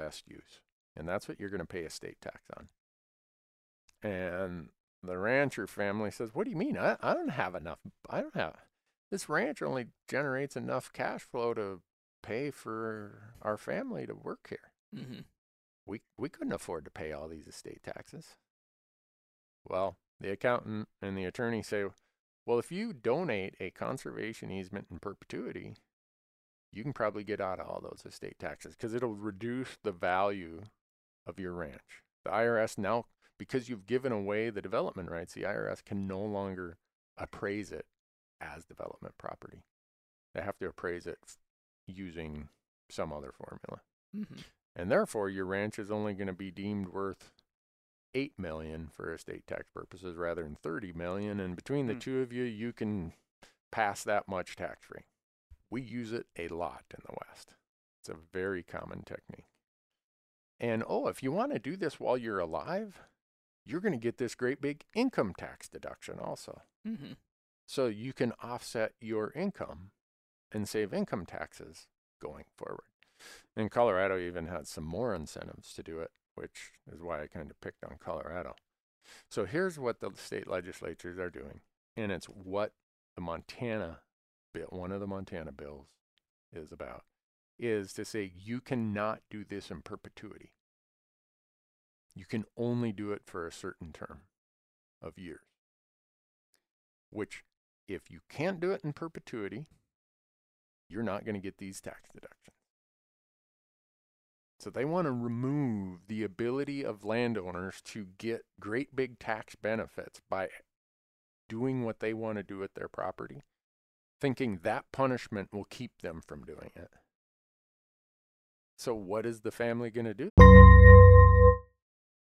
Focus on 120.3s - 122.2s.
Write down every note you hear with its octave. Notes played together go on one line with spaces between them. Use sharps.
C2 F#2 B4 C6 A#6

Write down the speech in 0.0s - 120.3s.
best use. And that's what you're going to pay estate tax on. And the rancher family says, What do you mean? I, I don't have enough. I don't have. This ranch only generates enough cash flow to pay for our family to work here. hmm We, we couldn't afford to pay all these estate taxes. Well, the accountant and the attorney say, Well, if you donate a conservation easement in perpetuity, you can probably get out of all those estate taxes because it'll reduce the value of your ranch. The IRS now, because you've given away the development rights, the IRS can no longer appraise it as development property. They have to appraise it using some other formula. hmm And therefore, your ranch is only going to be deemed worth eight million for estate tax purposes rather than thirty million. And between the Hmm. two of you, you can pass that much tax free. We use it a lot in the West. It's a very common technique. And oh, if you want to do this while you're alive, you're going to get this great big income tax deduction also. hmm So you can offset your income and save income taxes going forward. And Colorado even had some more incentives to do it, which is why I kind of picked on Colorado. So here's what the state legislatures are doing, and it's what the Montana bill, one of the Montana bills, is about, is to say you cannot do this in perpetuity. You can only do it for a certain term of years. Which, if you can't do it in perpetuity, you're not going to get these tax deductions. So they want to remove the ability of landowners to get great big tax benefits by doing what they want to do with their property, thinking that punishment will keep them from doing it. So what is the family going to do?